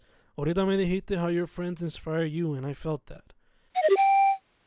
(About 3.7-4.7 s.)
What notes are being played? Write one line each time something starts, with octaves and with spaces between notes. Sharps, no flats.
F#5
D#5
G4
G5